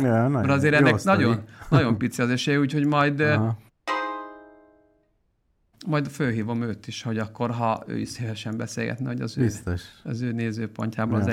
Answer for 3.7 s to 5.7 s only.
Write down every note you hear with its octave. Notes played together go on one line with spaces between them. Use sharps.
D#4 E4 G#4 C5